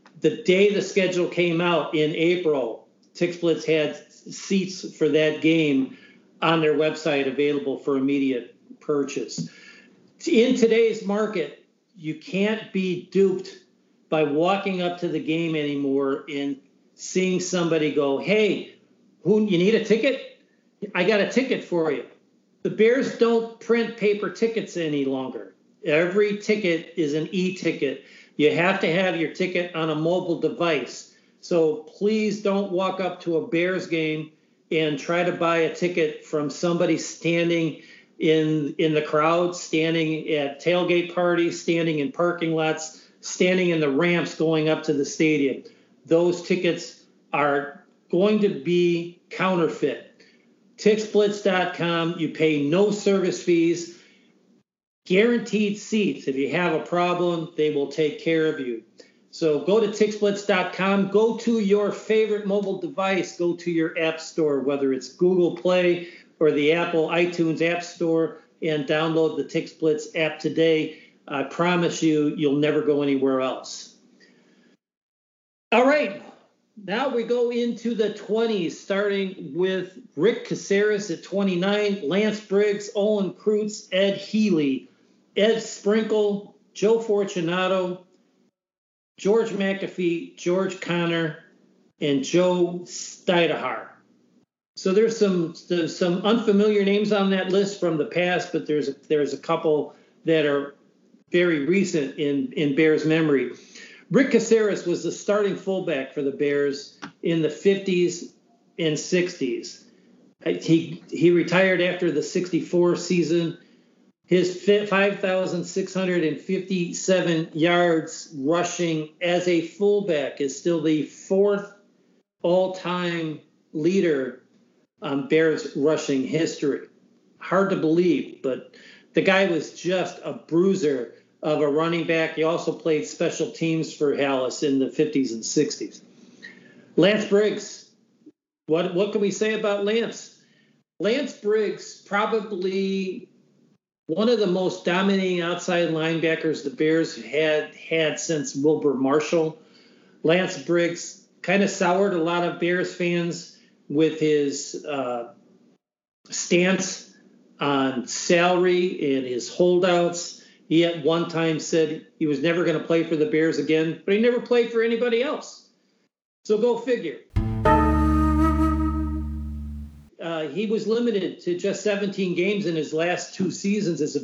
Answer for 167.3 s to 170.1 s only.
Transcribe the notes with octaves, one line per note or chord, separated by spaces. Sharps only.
A2
D2 D#4 A4 D#5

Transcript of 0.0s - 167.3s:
The day the schedule came out in April, Tixblitz had seats for that game on their website available for immediate purchase. In today's market, you can't be duped by walking up to the game anymore and seeing somebody go, "Hey, who you need a ticket? I got a ticket for you." The Bears don't print paper tickets any longer. Every ticket is an e-ticket. You have to have your ticket on a mobile device. So please don't walk up to a Bears game and try to buy a ticket from somebody standing in in the crowd, standing at tailgate parties, standing in parking lots, standing in the ramps going up to the stadium. Those tickets are going to be counterfeit. Tixblitz.com, you pay no service fees, guaranteed seats. If you have a problem, they will take care of you. So go to Tixblitz.com, go to your favorite mobile device, go to your app store, whether it's Google Play or the Apple iTunes App Store, and download the Tixblitz app today. I promise you, you'll never go anywhere else. All right, now we go into the 20s, starting with Rick Casares at 29, Lance Briggs, Olin Kreutz, Ed Healy, Ed Sprinkle, Joe Fortunato, George McAfee, George Connor, and Joe Stydahar. So there's some there's some unfamiliar names on that list from the past, but there's a, there's a couple that are very recent in in Bears memory. Rick Casares was the starting fullback for the Bears in the 50s and 60s. He he retired after the 64 season. His 5,657 yards rushing as a fullback is still the fourth all-time leader on Bears rushing history. Hard to believe, but the guy was just a bruiser of a running back. He also played special teams for Halas in the 50s and 60s. Lance Briggs, what what can we say about Lance? Lance Briggs probably one of the most dominating outside linebackers the Bears had had since Wilber Marshall. Lance Briggs kind of soured a lot of Bears fans with his uh, stance on salary and his holdouts he at one time said he was never going to play for the Bears again, but he never played for anybody else. So go figure.